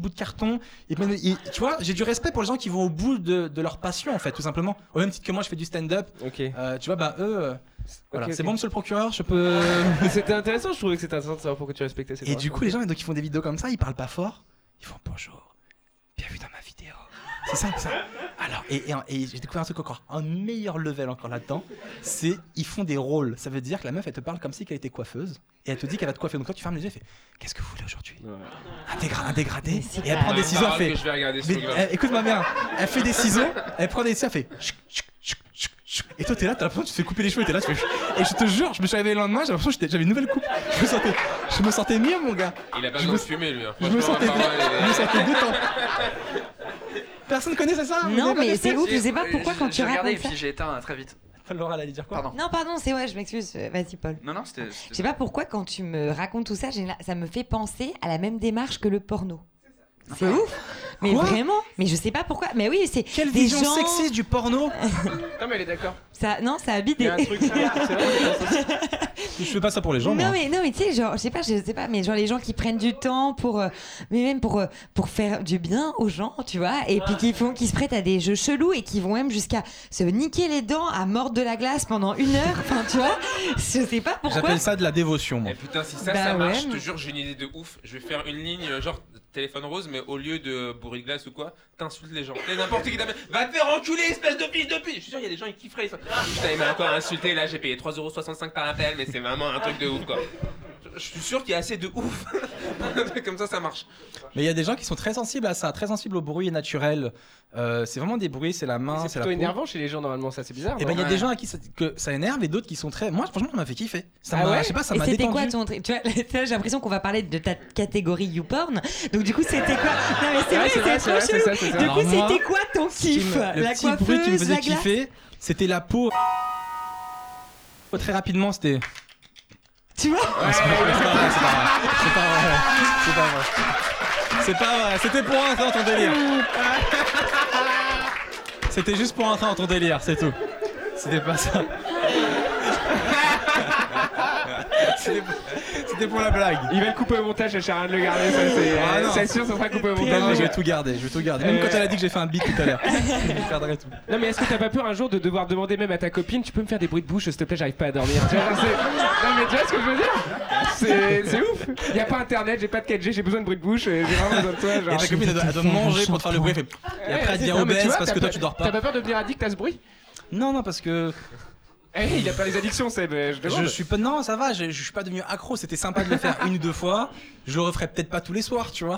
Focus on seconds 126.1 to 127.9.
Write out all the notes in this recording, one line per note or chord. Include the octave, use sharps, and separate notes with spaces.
F#5 A#5 B5 D#6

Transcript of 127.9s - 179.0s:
euh, très rapidement. C'était. tu vois C'est pas vrai, c'est pas vrai, c'est pas vrai, c'est pas vrai. C'est pas vrai. C'était pour rentrer dans ton délire. C'était juste pour rentrer dans ton délire, c'est tout. C'était pas ça. C'était pour- la blague. Il va le couper au montage, à rien de le garder, ça c'est. Ah, non. c'est sûr, ça sera coupé au montage. non, je vais tout garder, je vais tout garder. Même Euh, quand elle a dit que j'ai fait un beat tout à l'heure. je garderai tout. Non mais est-ce que t'as pas peur un jour de devoir demander même à ta copine, tu peux me faire des bruits de bouche, s'il te plaît, j'arrive pas à dormir. Tu vois, genre, c'est- non mais tu vois ce que je veux dire? C'est c'est ouf. Y a pas internet, j'ai pas de 4G, j'ai besoin de bruits de bouche, et j'ai vraiment besoin de toi. Et Genre. ta copine, elle doit, manger pour te faire le bruit. Et après, elle devient tu obèse vois, parce t'as que toi, tu dors T'as pas. pas peur de devenir addict à ce bruit? Non, non, parce que Eh, il a pas les addictions, Seb, je te je demande. suis pas. Non, ça va, je, je suis pas devenu accro. C'était sympa de le faire une ou deux fois. Je le referai peut-être pas tous les soirs, tu vois.